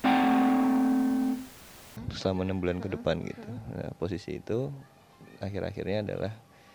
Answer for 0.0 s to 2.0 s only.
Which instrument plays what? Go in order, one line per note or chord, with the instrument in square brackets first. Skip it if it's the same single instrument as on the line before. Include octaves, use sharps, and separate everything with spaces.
[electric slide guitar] A3 A#3 C4 D5 F#5 G5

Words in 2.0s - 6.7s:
selama enam bulan ke depan gitu. Nah, posisi itu akhir-akhirnya adalah